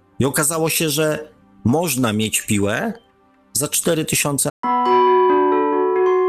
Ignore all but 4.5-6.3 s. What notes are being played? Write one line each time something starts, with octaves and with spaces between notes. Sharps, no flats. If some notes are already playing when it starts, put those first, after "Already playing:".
B3 B5
F#4 B5
F#4
D4
A4
F#4
F#4
C6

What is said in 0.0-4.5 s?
I okazało się, że można mieć piłę za 4000,